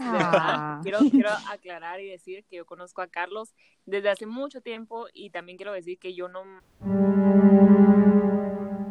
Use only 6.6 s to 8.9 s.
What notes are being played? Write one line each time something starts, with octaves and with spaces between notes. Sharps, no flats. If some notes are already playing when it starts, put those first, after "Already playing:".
G3 G#3